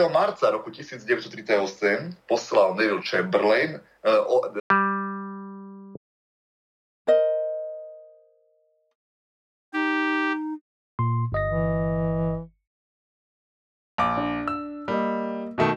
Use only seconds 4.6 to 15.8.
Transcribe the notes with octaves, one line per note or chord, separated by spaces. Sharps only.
G3
A#4 C5 D#5
D#4 G4
A#2 C6
G1 D#5 A#6
E3
A#1 D6
D4
E6
G3 A#3 D#5
B2 D#3 A3 F#4 E7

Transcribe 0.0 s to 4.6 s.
marca roku 1938 OSN poslal Neville Chamberlain uh, o,